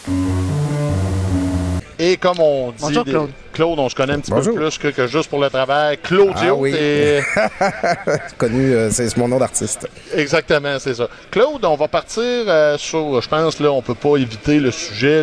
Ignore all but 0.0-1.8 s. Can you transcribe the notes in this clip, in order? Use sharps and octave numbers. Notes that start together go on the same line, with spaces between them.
F#2 C#4
F#2
D3
D3 D4
F#2
F#2
F2 C#4
F2